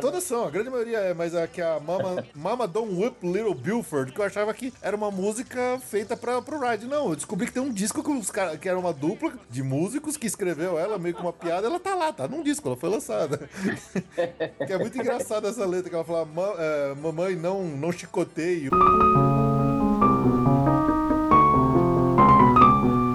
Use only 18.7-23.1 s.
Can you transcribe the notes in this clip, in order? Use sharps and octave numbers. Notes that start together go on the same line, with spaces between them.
F#3 D#6
D6
D#6
A3
D#6
C#3
A3
C#4
G#3
C2 D6
B2
C#3
D#4
D#4
D#4
D2 C#6
C3
F3
C3
C#2 C6
C6
B2 B5
D#6
C#2 D6
B2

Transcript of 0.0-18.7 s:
Todas são, a grande maioria é, mas a que a Mama, Mama Don't Whip Little Buford, que eu achava que era uma música feita pra, pro ride. Não, eu descobri que tem um disco que, os cara, que era uma dupla de músicos que escreveu ela, meio que uma piada, ela tá lá, tá num disco, ela foi lançada. que é muito engraçada essa letra, que ela fala, "Ma- é, mamãe, não, não chicoteie